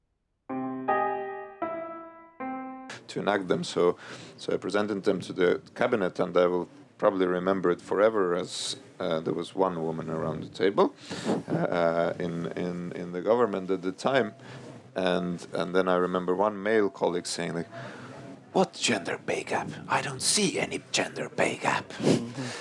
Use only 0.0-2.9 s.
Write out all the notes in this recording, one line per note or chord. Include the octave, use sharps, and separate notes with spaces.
C3
G4 D#5 G#5
E4
C4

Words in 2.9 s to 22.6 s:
to enact them. So so I presented them to the cabinet, and I will probably remember it forever as uh, there was one woman around the table uh, in in in the government at the time, and and then I remember one male colleague saying like. What gender pay gap? I don't see any gender pay gap.